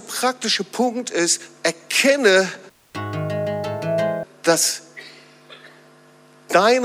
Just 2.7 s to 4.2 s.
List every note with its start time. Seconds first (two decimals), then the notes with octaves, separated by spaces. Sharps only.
2.95 G#2 F#4
3.13 D#3
3.30 G#3
3.46 G#3
3.64 A2 A4
3.82 E3
3.98 G#3 C5